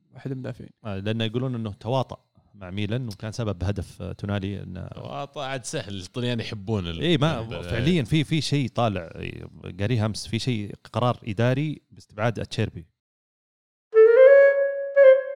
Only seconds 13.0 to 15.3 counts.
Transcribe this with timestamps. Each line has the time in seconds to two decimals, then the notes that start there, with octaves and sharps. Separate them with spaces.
13.95 A4
14.06 A#4
14.17 C5
14.27 C#5
14.96 C#5
15.04 C5